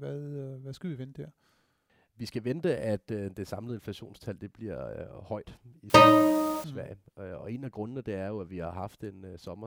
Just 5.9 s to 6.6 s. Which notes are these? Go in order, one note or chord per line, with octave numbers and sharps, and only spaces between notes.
D#4